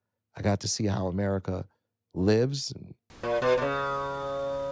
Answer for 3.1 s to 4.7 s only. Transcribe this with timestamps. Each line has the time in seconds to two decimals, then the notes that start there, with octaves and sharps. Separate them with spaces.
3.23 A#2
3.42 B2
3.58 B2
3.62 C#3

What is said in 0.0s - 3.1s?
I got to see how America lives and